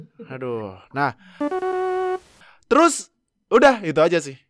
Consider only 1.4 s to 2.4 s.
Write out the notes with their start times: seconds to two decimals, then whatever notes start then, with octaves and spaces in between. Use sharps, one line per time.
1.41 D4
1.51 F#4
1.62 F#4
1.73 F#4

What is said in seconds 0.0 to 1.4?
Aduh. Nah,